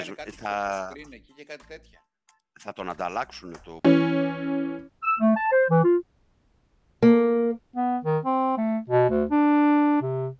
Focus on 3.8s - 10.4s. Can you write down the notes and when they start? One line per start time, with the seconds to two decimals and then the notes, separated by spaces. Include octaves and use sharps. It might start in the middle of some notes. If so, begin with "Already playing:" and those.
3.84 E3 C#4
5.03 E6
5.20 A3
5.36 A5
5.52 C5
5.70 E3
5.85 F4
7.02 A#3
7.76 B3
8.05 D#3
8.25 C4
8.58 A3
8.89 B2
9.10 D2
9.31 D4
10.02 C3